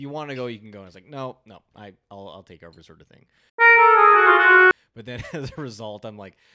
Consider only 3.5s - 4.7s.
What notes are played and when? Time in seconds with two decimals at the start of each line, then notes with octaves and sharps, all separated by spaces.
3.60 A#4
3.78 A4
3.97 G#4
4.15 F#4
4.27 F4
4.39 F#4